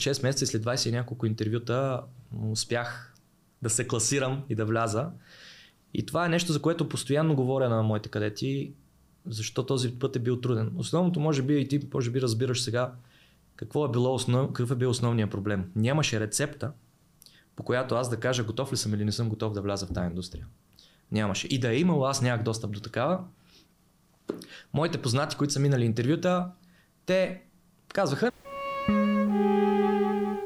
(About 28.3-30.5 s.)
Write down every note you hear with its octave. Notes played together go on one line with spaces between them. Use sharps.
C#5
G#3
G4 G#4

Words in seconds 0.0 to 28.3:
6 месеца и след 20 и няколко интервюта успях да се класирам и да вляза. И това е нещо, за което постоянно говоря на моите кадети, защо този път е бил труден. Основното може би и ти може би разбираш сега какво е било основ... какъв е бил основният проблем. Нямаше рецепта, по която аз да кажа готов ли съм или не съм готов да вляза в тази индустрия. Нямаше. И да е имало, аз нямах достъп до такава. Моите познати, които са минали интервюта, те казваха